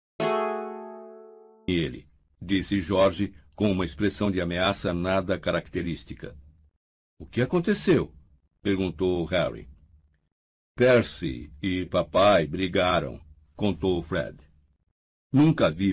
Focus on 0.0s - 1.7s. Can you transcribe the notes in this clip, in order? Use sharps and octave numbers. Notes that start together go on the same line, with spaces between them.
A3 F#4 G#4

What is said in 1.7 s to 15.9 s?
ele, disse Jorge com uma expressão de ameaça nada característica. O que aconteceu? perguntou Harry. Percy e papai brigaram, contou Fred. Nunca vi